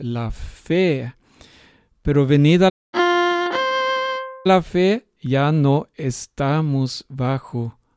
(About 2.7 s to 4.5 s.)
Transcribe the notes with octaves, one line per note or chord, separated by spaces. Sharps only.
F4
C5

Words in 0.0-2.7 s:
la fe. Pero venida